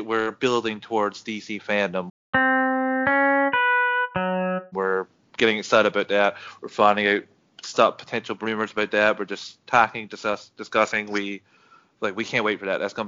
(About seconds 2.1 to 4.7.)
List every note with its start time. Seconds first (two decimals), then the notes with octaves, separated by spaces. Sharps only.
2.34 C4
3.07 C#4
3.53 B4
4.16 F#3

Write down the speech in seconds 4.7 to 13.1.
We're getting excited about that. We're finding out stuff, potential rumors about that. We're just talking, discuss, discussing. We like we can't wait for that. That's gonna